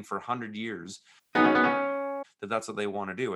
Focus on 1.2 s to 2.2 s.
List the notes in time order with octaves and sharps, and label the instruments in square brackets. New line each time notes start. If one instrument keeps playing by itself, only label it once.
[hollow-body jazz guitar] F#3 D#4 G#4 [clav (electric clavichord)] B3
[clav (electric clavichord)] C#4
B3
C#4